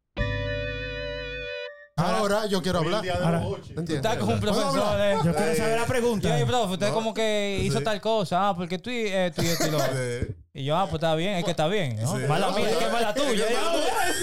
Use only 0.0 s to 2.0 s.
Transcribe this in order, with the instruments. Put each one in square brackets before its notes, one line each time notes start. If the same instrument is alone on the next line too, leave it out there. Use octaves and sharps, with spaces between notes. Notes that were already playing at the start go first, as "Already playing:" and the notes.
[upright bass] G#1 C#3 [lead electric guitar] B4 [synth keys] D5 A6 A#6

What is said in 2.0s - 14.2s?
saber. Ahora yo quiero hablar. Ahora- ¿Entiendes? Está con un ¿Puedo profesor. eh. Yo quiero saber la pregunta. Y oye, profe, usted No. como que hizo Sí. tal cosa. Ah, porque tú y esto y esto y lo otro. Sí. Y yo, ah, pues está bien, es que está bien. ¿no? Sí. Mala mía, es que es mala tuya.